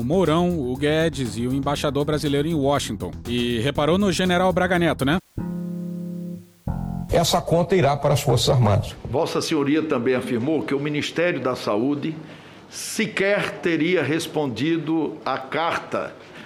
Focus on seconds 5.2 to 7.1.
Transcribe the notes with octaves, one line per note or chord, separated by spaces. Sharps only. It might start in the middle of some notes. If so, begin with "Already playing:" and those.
G#2 F3
F1 D2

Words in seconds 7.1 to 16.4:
Essa conta irá para as Forças Armadas. Vossa Senhoria também afirmou que o Ministério da Saúde sequer teria respondido à carta